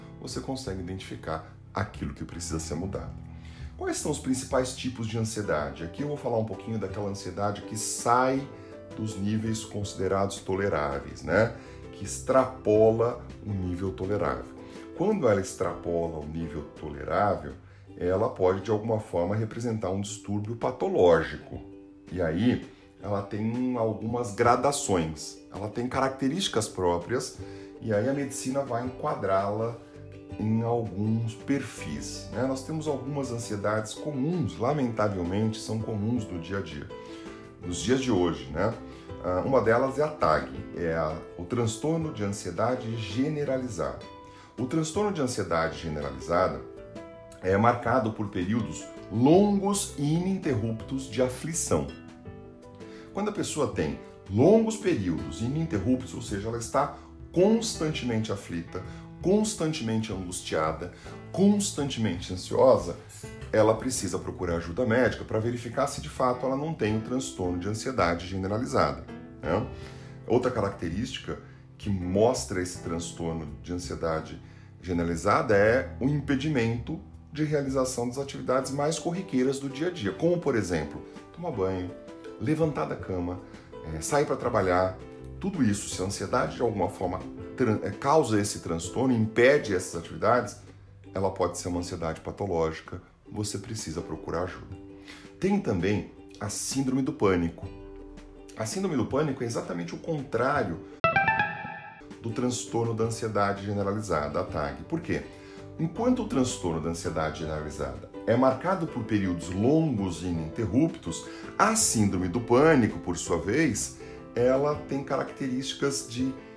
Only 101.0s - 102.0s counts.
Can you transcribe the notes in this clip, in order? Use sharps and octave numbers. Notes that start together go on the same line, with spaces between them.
E5
G5
A5
G#5